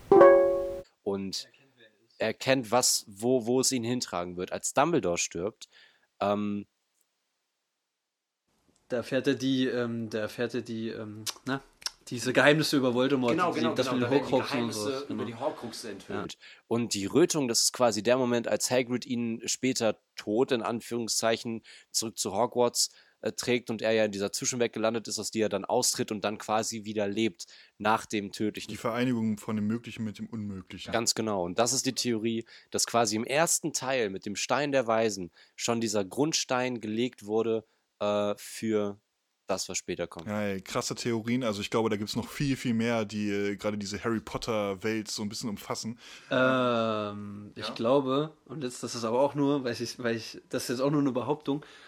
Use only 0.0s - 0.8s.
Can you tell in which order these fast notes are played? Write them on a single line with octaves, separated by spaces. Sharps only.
G4 F4 C#5